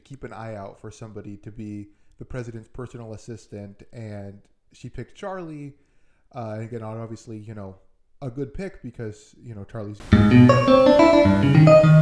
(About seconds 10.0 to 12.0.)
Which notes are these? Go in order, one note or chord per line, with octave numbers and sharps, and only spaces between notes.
G#2
B2
C#5
C4
D4
E4
D4
G2
C#3
D#3
D#5
D#3